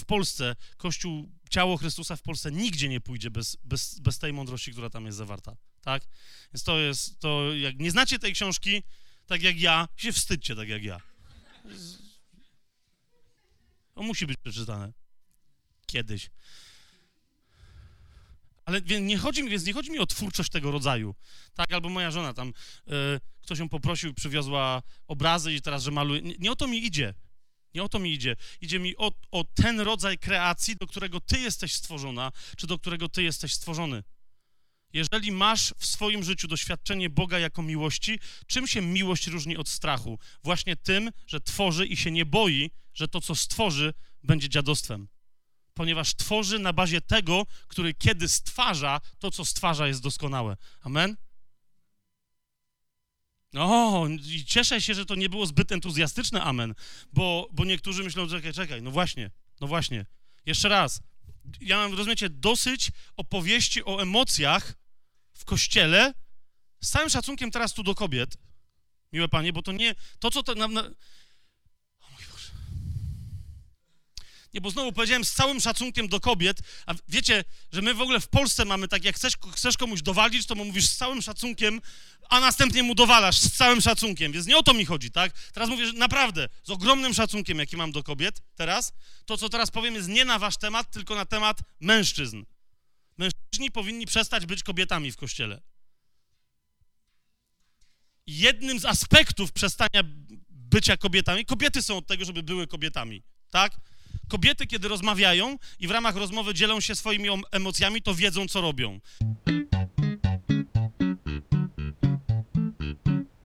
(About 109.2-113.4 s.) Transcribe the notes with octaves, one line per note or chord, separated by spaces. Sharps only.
A2
E3 B3 D4
F#2
D3 G#3
F#2
D3 G#3 C#4
A2
F#3 C#4
D2
D3 F#3
D2
C#3 F#3 C#4
A2
E3 A3
D2
D3 F#3 C#4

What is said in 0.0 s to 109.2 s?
Polsce, Kościół, ciało Chrystusa w Polsce nigdzie nie pójdzie bez, bez, bez tej mądrości, która tam jest zawarta, tak? Więc to jest, to jak nie znacie tej książki, tak jak ja, się wstydźcie tak jak ja. To musi być przeczytane. Kiedyś. Ale nie chodzi mi, więc nie chodzi mi o twórczość tego rodzaju. Tak, albo moja żona tam, y, ktoś ją poprosił, przywiozła obrazy i teraz, że maluje. Nie, nie, o to mi idzie. Nie o to mi idzie. Idzie mi o, o ten rodzaj kreacji, do którego ty jesteś stworzona, czy do którego ty jesteś stworzony. Jeżeli masz w swoim życiu doświadczenie Boga jako miłości, czym się miłość różni od strachu? Właśnie tym, że tworzy i się nie boi, że to, co stworzy, będzie dziadostwem ponieważ tworzy na bazie tego, który kiedy stwarza, to co stwarza jest doskonałe. Amen? O, i cieszę się, że to nie było zbyt entuzjastyczne amen, bo, bo niektórzy myślą, czekaj, czekaj, no właśnie, no właśnie. Jeszcze raz, ja mam, rozumiecie, dosyć opowieści o emocjach w kościele z całym szacunkiem teraz tu do kobiet, miłe panie, bo to nie, to co to nam... Na... O mój Boże. Nie, bo znowu powiedziałem z całym szacunkiem do kobiet, a wiecie, że my w ogóle w Polsce mamy tak, jak chcesz, chcesz komuś dowalić, to mu mówisz z całym szacunkiem, a następnie mu dowalasz z całym szacunkiem, więc nie o to mi chodzi, tak? Teraz mówię, że naprawdę, z ogromnym szacunkiem, jaki mam do kobiet teraz, to, co teraz powiem, jest nie na wasz temat, tylko na temat mężczyzn. Mężczyźni powinni przestać być kobietami w Kościele. Jednym z aspektów przestania bycia kobietami, kobiety są od tego, żeby były kobietami, tak? Kobiety, kiedy rozmawiają i w ramach rozmowy dzielą się swoimi emocjami, to wiedzą, co robią.